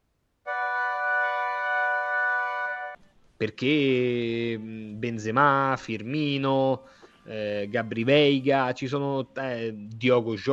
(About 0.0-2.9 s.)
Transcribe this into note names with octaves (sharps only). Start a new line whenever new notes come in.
B4 D5 F#5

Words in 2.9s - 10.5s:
perché mh, Benzema, Firmino, eh, Gabri Veiga, ci sono eh, Diogo